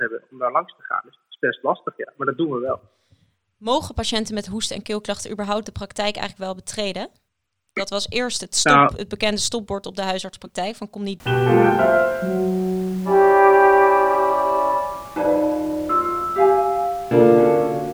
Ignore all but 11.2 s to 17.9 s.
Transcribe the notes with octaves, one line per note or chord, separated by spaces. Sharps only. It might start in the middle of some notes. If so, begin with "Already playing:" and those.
B2 G4 F#6 E7 G7
F#3 G#3 A#3 F4 G4 A4
G5 G6 D7
C5 E5 F6
F#3
C#4 E4 G4 D5
F2 D#4 B4 D5 A5
F4 E6
G4 F5 G#5
D3 A#3 F4 A4
C#4 F#4 A4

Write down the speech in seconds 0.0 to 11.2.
hebben om daar langs te gaan. Dus het is best lastig, ja. Maar dat doen we wel. Mogen patiënten met hoesten en keelklachten überhaupt de praktijk eigenlijk wel betreden? Dat was eerst het, stop, nou, het bekende stopbord op de huisartspraktijk van kom niet